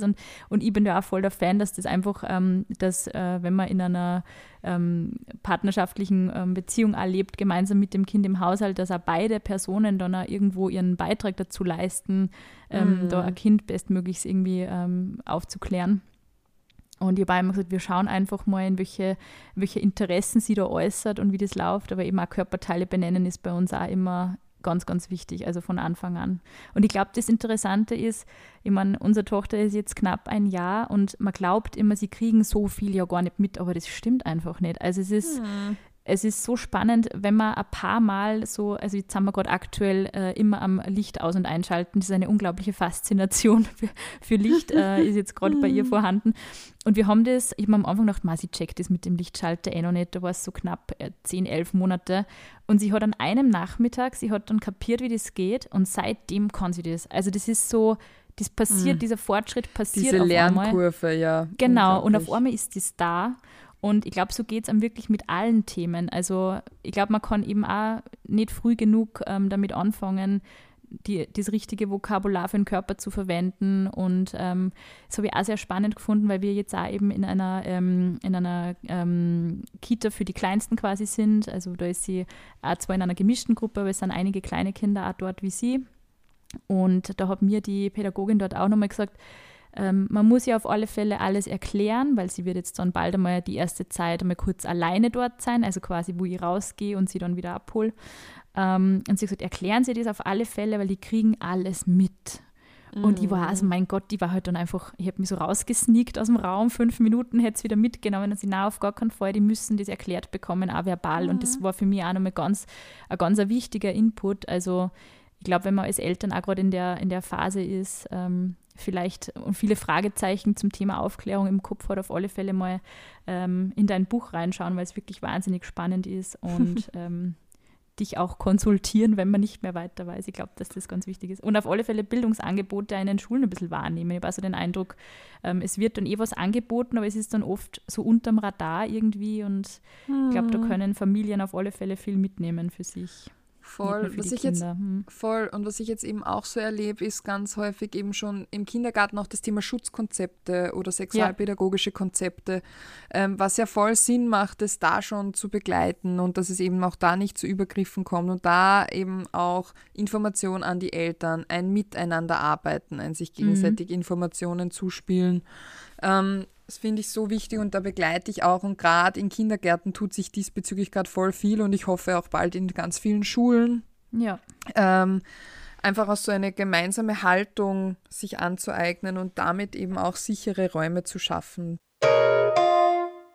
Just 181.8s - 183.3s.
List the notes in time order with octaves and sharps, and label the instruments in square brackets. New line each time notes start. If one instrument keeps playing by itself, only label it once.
[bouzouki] B2 G#4 A#4 [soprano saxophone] C#5 [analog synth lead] D#5
[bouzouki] F4 [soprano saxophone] F5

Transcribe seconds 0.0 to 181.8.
Und, und ich bin ja auch voll der Fan, dass das einfach, ähm, dass äh, wenn man in einer ähm, partnerschaftlichen ähm, Beziehung erlebt, gemeinsam mit dem Kind im Haushalt, dass auch beide Personen dann auch irgendwo ihren Beitrag dazu leisten, ähm, mhm. da ein Kind bestmöglichst irgendwie ähm, aufzuklären. Und ich habe immer gesagt, wir schauen einfach mal, in welche, welche Interessen sie da äußert und wie das läuft. Aber eben auch Körperteile benennen ist bei uns auch immer ganz, ganz wichtig, also von Anfang an. Und ich glaube, das Interessante ist, ich meine, unsere Tochter ist jetzt knapp ein Jahr und man glaubt immer, sie kriegen so viel ja gar nicht mit, aber das stimmt einfach nicht. Also es ist, hm es ist so spannend, wenn man ein paar Mal so, also jetzt haben wir gerade aktuell äh, immer am Licht aus- und einschalten. Das ist eine unglaubliche Faszination für, für Licht, äh, ist jetzt gerade bei ihr vorhanden. Und wir haben das, ich habe am Anfang gedacht, sie checkt das mit dem Lichtschalter eh noch nicht, da war es so knapp äh, 10, 11 Monate. Und sie hat an einem Nachmittag, sie hat dann kapiert, wie das geht und seitdem kann sie das. Also das ist so, das passiert, mhm. dieser Fortschritt passiert Diese Lernkurve, einmal. ja. Genau, und auf einmal ist das da. Und ich glaube, so geht es einem wirklich mit allen Themen. Also ich glaube, man kann eben auch nicht früh genug ähm, damit anfangen, die, das richtige Vokabular für den Körper zu verwenden. Und ähm, das habe ich auch sehr spannend gefunden, weil wir jetzt auch eben in einer, ähm, in einer ähm, Kita für die Kleinsten quasi sind. Also da ist sie auch zwar in einer gemischten Gruppe, aber es sind einige kleine Kinder auch dort wie sie. Und da hat mir die Pädagogin dort auch nochmal gesagt, ähm, man muss ja auf alle Fälle alles erklären, weil sie wird jetzt dann bald einmal die erste Zeit einmal kurz alleine dort sein, also quasi, wo ich rausgehe und sie dann wieder abhole. Ähm, und sie hat gesagt, erklären Sie das auf alle Fälle, weil die kriegen alles mit. Und ich war, also mhm. mein Gott, die war halt dann einfach, ich habe mich so rausgesneakt aus dem Raum, fünf Minuten hätte es wieder mitgenommen und sie, na, auf gar keinen Fall, die müssen das erklärt bekommen, auch verbal. Mhm. Und das mhm. war für mich auch nochmal ganz, ein ganz wichtiger Input. Also ich glaube, wenn man als Eltern auch gerade in der, in der Phase ist, ähm, vielleicht und viele Fragezeichen zum Thema Aufklärung im Kopf hat, auf alle Fälle mal ähm, in dein Buch reinschauen, weil es wirklich wahnsinnig spannend ist und ähm, dich auch konsultieren, wenn man nicht mehr weiter weiß. Ich glaube, dass das ganz wichtig ist. Und auf alle Fälle Bildungsangebote in den Schulen ein bisschen wahrnehmen. Ich habe also den Eindruck, ähm, es wird dann eh was angeboten, aber es ist dann oft so unterm Radar irgendwie und hm. ich glaube, da können Familien auf alle Fälle viel mitnehmen für sich. Voll. Was ich jetzt hm. voll und was ich jetzt eben auch so erlebe, ist ganz häufig eben schon im Kindergarten auch das Thema Schutzkonzepte oder sexualpädagogische ja. Konzepte, ähm, was ja voll Sinn macht, es da schon zu begleiten und dass es eben auch da nicht zu Übergriffen kommt und da eben auch Information an die Eltern, ein Miteinander arbeiten, ein sich gegenseitig mhm. Informationen zuspielen. Ähm, das finde ich so wichtig und da begleite ich auch. Und gerade in Kindergärten tut sich diesbezüglich gerade voll viel und ich hoffe auch bald in ganz vielen Schulen. Ja. Ähm, einfach auch so eine gemeinsame Haltung sich anzueignen und damit eben auch sichere Räume zu schaffen.